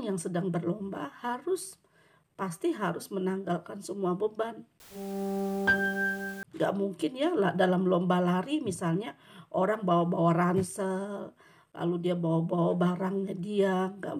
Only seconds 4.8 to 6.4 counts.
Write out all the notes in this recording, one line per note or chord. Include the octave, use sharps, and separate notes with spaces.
G3
G6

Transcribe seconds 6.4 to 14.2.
Gak mungkin ya dalam lomba lari misalnya orang bawa-bawa ransel, lalu dia bawa-bawa barangnya dia, gak